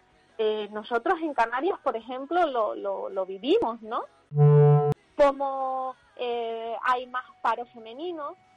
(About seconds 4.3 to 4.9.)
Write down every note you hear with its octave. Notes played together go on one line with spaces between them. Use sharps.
D3